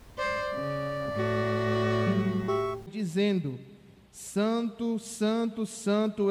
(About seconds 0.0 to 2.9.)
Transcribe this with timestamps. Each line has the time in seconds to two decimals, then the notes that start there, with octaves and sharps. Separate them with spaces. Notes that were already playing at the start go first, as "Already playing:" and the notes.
0.18 C5 D5
0.54 C#3
1.13 A2 F#4
2.07 F#3 G3
2.48 G4 E5 C#6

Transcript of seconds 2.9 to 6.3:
dizendo: Santo, Santo, Santo